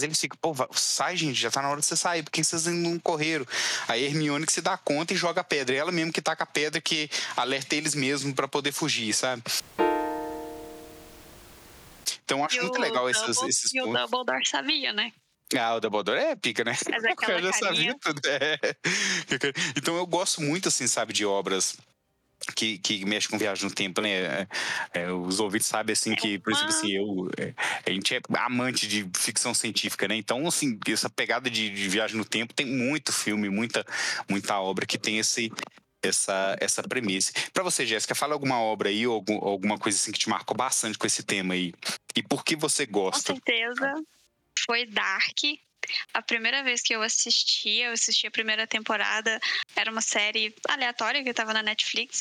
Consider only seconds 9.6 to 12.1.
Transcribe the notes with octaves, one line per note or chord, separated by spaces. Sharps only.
D#4 F4 A4 A#4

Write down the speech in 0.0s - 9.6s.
Eles ficam, pô, sai, gente, já tá na hora de você sair, por que vocês não correram? Aí Hermione que se dá conta e joga a pedra. ela mesmo que taca a pedra que alerta eles mesmo para poder fugir, sabe?